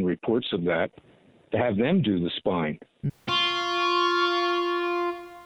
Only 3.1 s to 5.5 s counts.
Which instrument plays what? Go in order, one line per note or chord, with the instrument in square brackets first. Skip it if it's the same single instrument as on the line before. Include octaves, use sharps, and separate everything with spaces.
[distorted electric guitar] F4 [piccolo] C#6